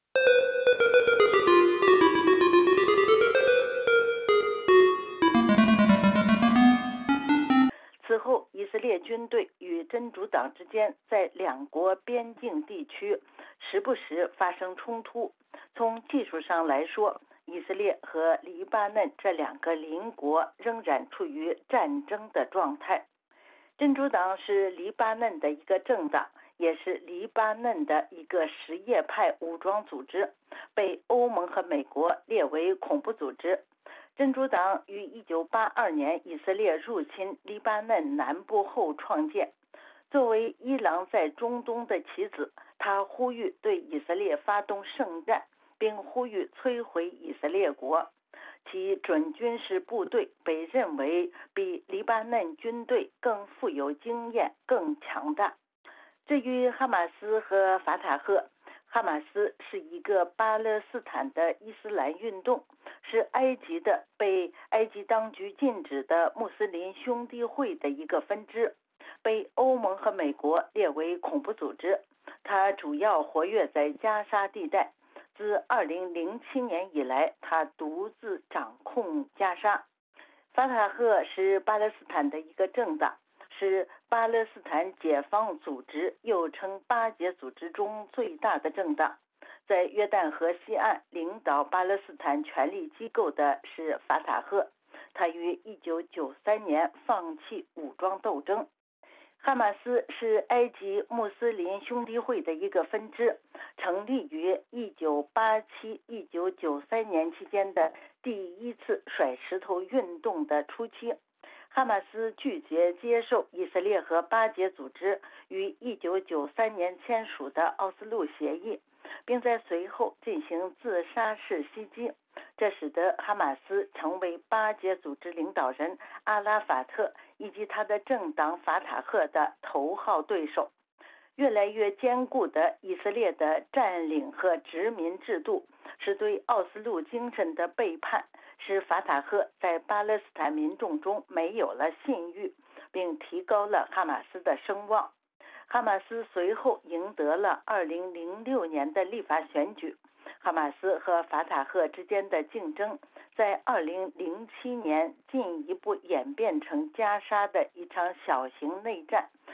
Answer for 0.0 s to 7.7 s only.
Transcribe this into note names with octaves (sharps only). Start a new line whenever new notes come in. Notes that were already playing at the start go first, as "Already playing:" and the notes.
C5
B4
B4
A#4
B4
A#4
G#4
G4
F4
G4
F#4
E4
E4
F#4
F4
F4
F#4
G4
G#4
G4
A4
A#4
C5
B4
A#4
G#4
F#4
E4
A#3
G#3
A3
A3
G#3
G3
G3
G#3
A3
A#3
B3
C#4
D4
C4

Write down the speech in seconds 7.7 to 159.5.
此后，以色列军队与真主党之间在两国边境地区时不时发生冲突。从技术上来说，以色列和黎巴嫩这两个邻国仍然处于战争的状态。真主党是黎巴嫩的一个政党，也是黎巴嫩的一个什叶派武装组织，被欧盟和美国列为恐怖组织。真主党于1982年以色列入侵黎巴嫩南部后创建。作为伊朗在中东的棋子，他呼吁对以色列发动圣战。并呼吁摧毁以色列国，其准军事部队被认为比黎巴嫩军队更富有经验、更强大。至于哈马斯和法塔赫，哈马斯是一个巴勒斯坦的伊斯兰运动，是埃及的被埃及当局禁止的穆斯林兄弟会的一个分支，被欧盟和美国列为恐怖组织。他主要活跃在加沙地带。自2007年以来，他独自掌控加沙。法塔赫是巴勒斯坦的一个政党，是巴勒斯坦解放组织，又称巴解组织中最大的政党。在约旦河西岸领导巴勒斯坦权力机构的是法塔赫，他于1993年放弃武装斗争。哈马斯是埃及穆斯林兄弟会的一个分支，成立于1987-1993年期间的 第一次甩石头运动的初期。哈马斯拒绝接受以色列和巴结组织于1993年签署的奥斯陆协议，并在随后进行自杀式袭击。这使得哈马斯成为巴结组织领导人阿拉法特以及他的政党法塔赫的头号对手。越来越坚固的以色列的占领和殖民制度，是对奥斯陆精神的背叛，使法塔赫在巴勒斯坦民众中没有了信誉，并提高了哈马斯的声望。哈马斯随后赢得了2006年的立法选举。哈马斯和法塔赫之间的竞争，在2007年进一步演变成加沙的一场小型内战，